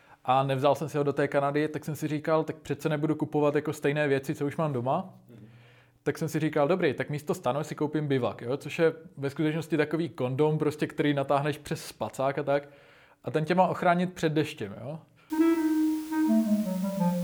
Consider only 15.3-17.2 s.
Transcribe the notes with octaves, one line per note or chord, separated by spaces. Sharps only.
D#4
E4
D#4
D#4
A3
G#3
F#3
G3
F3